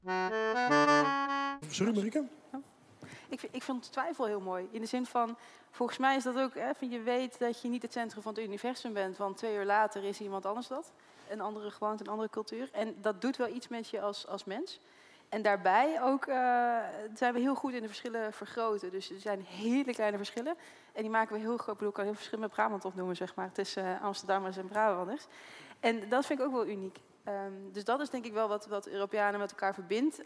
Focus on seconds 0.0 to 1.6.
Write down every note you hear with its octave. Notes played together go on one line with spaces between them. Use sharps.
F#3
A3
B3
D3 D4
D3 D4
C#4
C#4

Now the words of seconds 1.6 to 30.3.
Sorry, Marike? Oh. Ik, ik vind twijfel heel mooi. In de zin van, volgens mij is dat ook, hè, je weet dat je niet het centrum van het universum bent, want twee uur later is iemand anders dat. Een andere gewoonte, een andere cultuur. En dat doet wel iets met je als, als mens. En daarbij ook uh, zijn we heel goed in de verschillen vergroten. Dus er zijn hele kleine verschillen. En die maken we heel groot. Ik bedoel, ik kan heel verschillende met Brabant opnoemen, zeg maar. Tussen uh, Amsterdammers en Brabanders. En dat vind ik ook wel uniek. Um, dus dat is denk ik wel wat, wat Europeanen met elkaar verbindt.